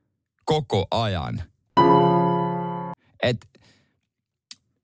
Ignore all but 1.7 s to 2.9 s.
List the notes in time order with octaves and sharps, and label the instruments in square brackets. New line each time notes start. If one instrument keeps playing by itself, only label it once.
[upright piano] C#3 F3 B5